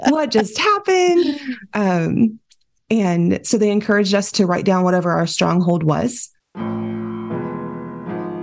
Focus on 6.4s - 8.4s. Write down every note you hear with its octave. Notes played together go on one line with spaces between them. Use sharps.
A1 A2 F3
F1 F2 E3 G#3 B3
G#1 G#2 F3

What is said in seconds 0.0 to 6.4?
what just happened? Um, and so they encouraged us to write down whatever our stronghold was.